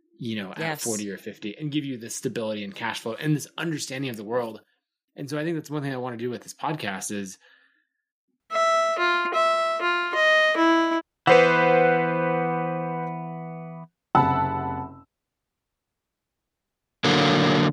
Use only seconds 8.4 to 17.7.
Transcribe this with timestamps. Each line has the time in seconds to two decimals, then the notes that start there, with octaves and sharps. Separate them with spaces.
8.52 E5
8.98 F4
9.34 E5
9.82 F4
10.15 D#5
10.57 E4
11.27 E3 B3 B4 C5 F#5
14.15 F#1 C3 F#5 A5 B5 E6
17.04 D3 F#3 A#3